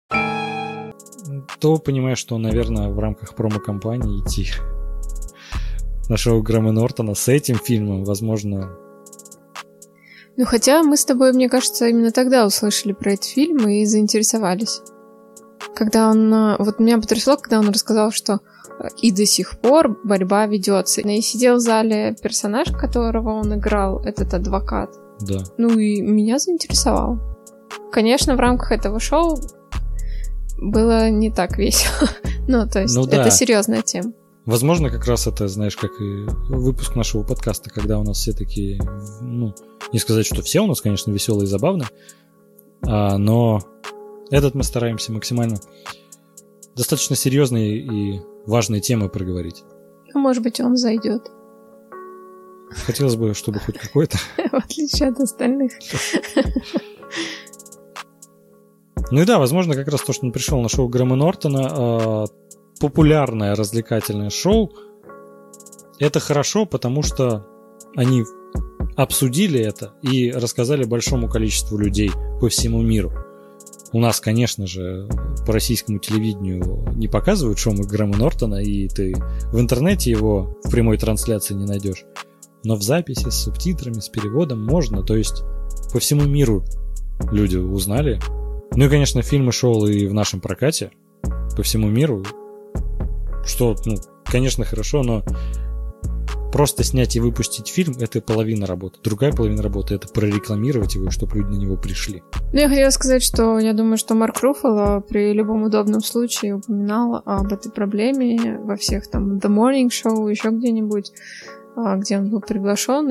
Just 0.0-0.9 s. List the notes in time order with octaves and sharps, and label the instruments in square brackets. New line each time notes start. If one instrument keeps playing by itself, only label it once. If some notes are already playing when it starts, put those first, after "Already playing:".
[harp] A2 D#3 [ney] G5 [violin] G#5 [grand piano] E6 D7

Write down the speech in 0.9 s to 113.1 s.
то понимаешь, что, наверное, в рамках промо-компании идти на шоу Грэма Нортона с этим фильмом, возможно... Ну, хотя мы с тобой, мне кажется, именно тогда услышали про этот фильм и заинтересовались. Когда он... Э, вот меня потрясло, когда он рассказал, что э, и до сих пор борьба ведется. И сидел в зале персонаж, которого он играл, этот адвокат. Да. Ну и меня заинтересовал. Конечно, в рамках этого шоу было не так весело. ну, то есть, ну, да. это серьезная тема. Возможно, как раз это, знаешь, как и выпуск нашего подкаста, когда у нас все такие, ну, не сказать, что все у нас, конечно, веселые и забавные, а, но этот мы стараемся максимально достаточно серьезные и важные темы проговорить. А может быть, он зайдет. Хотелось бы, чтобы хоть какой-то. В отличие от остальных. Ну и да, возможно, как раз то, что он пришел на шоу Грэма Нортона, э, популярное развлекательное шоу, это хорошо, потому что они обсудили это и рассказали большому количеству людей по всему миру. У нас, конечно же, по российскому телевидению не показывают шоу Грэма Нортона, и ты в интернете его в прямой трансляции не найдешь. Но в записи с субтитрами, с переводом можно. То есть по всему миру люди узнали ну и, конечно, фильмы шел и в нашем прокате по всему миру. Что, ну, конечно, хорошо, но просто снять и выпустить фильм– это половина работы. Другая половина работы– это прорекламировать его, чтобы люди на него пришли. Ну, я хотела сказать, что я думаю, что Марк Руффало при любом удобном случае упоминал об этой проблеме во всех там The Morning Show, еще где-нибудь, а, где он был приглашен.